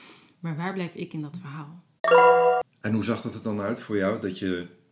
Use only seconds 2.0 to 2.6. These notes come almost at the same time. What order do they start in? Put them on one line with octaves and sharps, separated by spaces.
E5 D6 B4 B5 F#5